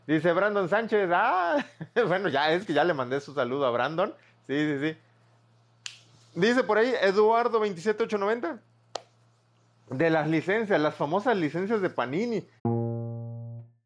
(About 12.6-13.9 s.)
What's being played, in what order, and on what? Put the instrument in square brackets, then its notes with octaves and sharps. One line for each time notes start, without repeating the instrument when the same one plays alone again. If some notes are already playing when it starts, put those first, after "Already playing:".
[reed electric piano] A#2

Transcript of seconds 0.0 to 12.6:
Dice Brandon Sánchez, ah, bueno, ya es que ya le mandé su saludo a Brandon. Sí, sí, sí. Dice por ahí Eduardo 27890. De las licencias, las famosas licencias de Panini.